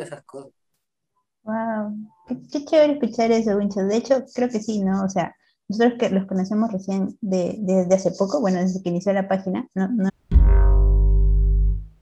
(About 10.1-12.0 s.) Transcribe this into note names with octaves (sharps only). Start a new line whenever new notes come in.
G1 D#2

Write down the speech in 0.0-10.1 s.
de esas cosas. Wow, qué, chévere escuchar eso, Wincho. De hecho, creo que sí, ¿no? O sea, nosotros que los conocemos recién de, desde hace poco, bueno, desde que inició la página, no, no,